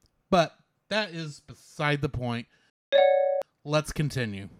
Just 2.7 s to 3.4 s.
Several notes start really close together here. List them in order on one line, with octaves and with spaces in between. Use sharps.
C#5 D5 F#5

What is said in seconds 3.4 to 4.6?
Let's continue.